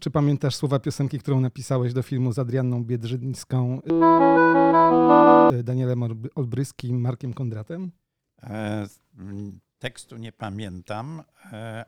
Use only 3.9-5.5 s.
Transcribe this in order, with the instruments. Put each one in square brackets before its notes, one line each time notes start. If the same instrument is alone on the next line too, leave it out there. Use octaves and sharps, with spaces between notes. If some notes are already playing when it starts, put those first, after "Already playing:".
Already playing: [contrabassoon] E3
[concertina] E4
C#4
B4
C#4
E4
B3
D4
B3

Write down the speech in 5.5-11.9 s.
y, Danielem Olb- Olbryskim i Markiem Kondratem? E, Tekstu nie pamiętam, e,